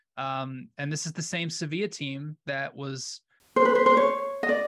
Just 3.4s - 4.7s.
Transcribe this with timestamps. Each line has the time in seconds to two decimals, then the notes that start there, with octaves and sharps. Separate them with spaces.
3.56 C5
3.65 B4
3.75 C5
3.86 C5
3.97 C#5
4.43 D#5
4.49 D5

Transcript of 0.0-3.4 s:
Um, and this is the same Sevilla team that was